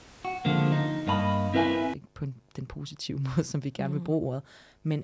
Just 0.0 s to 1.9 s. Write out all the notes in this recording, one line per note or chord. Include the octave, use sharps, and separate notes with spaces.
F#4
D3 F3 G#3 A#3
D#4
G2 A#3 D#5 A#5 B5
C4 E4 A#4 B4 E5 G#5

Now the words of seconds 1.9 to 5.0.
ikke på en, den positive måde, som vi gerne vil mm. bruge ordet, men